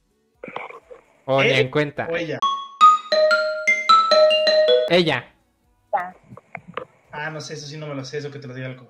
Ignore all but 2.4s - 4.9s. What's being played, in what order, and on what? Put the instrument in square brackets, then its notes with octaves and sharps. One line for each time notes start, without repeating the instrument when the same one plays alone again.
[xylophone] C#6
D#6
D#5
F6
C7
E6
D#5
F7
D#5
B4